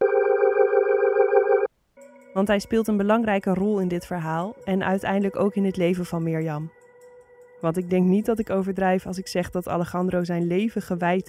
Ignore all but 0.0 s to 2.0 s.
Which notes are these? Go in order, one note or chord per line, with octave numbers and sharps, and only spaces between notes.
G4 G#4 A#4 C5 G5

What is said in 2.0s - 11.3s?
Want hij speelt een belangrijke rol in dit verhaal en uiteindelijk ook in het leven van Mirjam. Want ik denk niet dat ik overdrijf als ik zeg dat Alejandro zijn leven gewijd